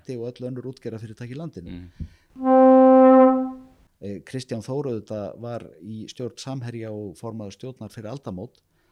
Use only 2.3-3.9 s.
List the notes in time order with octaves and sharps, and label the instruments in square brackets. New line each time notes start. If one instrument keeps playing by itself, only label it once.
[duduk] C4